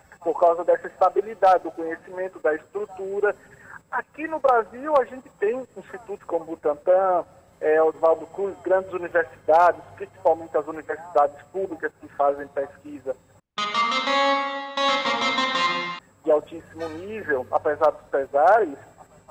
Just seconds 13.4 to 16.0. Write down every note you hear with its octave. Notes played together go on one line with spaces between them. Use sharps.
G#3
A#3
C4
C#4
C#4
C4
A#3
C4
C4
F3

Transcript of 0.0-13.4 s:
por causa dessa estabilidade do conhecimento, da estrutura. Aqui no Brasil, a gente tem institutos como Butantan, é, Oswaldo Cruz, grandes universidades, principalmente as universidades públicas que fazem pesquisa